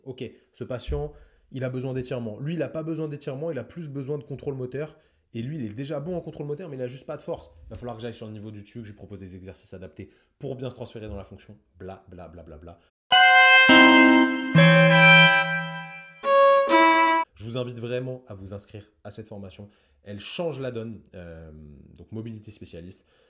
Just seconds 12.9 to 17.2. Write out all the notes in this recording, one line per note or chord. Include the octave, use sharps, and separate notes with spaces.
C5 F#5
C4 D#4 E4
E3 C4 C5 C#5 G5
E4 G5
C#5
E4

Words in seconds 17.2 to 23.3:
Je vous invite vraiment à vous inscrire à cette formation. Elle change la donne. Euh, donc, mobilité spécialiste.